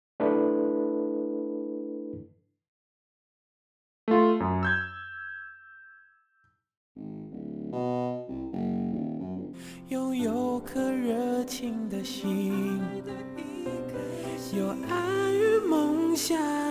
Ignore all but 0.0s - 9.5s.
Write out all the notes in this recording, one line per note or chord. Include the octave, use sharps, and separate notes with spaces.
A3 D4 E4 A4 B4
A3 F4
F#2
E6 G6 G#6
G#1
D1
B2
C2
F#1
D#1
F#2
G1